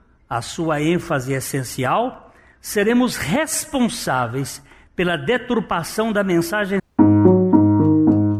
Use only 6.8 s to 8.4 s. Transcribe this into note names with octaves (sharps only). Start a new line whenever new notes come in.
G#2
F#3
G#2
D#3
G#2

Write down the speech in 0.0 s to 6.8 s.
a sua ênfase essencial, seremos responsáveis pela deturpação da mensagem